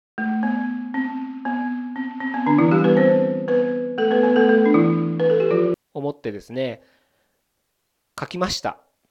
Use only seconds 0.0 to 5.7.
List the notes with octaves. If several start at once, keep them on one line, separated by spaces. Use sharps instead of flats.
A3
B3
C4
B3
C4
C4
B3
D3 D4
E3 E4
G3 G4
B3 B4
C4 C5
B3 B4
A3 A4
B3 B4
B3 B4
A3 A4
A3 A4
D4
E3 E4
B4
A4
G4
F3 F4